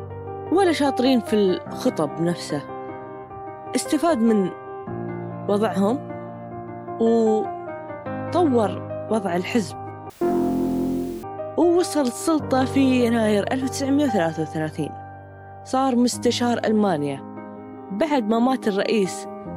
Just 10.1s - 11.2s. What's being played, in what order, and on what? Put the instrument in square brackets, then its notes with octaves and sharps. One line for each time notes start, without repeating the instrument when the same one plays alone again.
[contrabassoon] F1 [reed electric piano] F4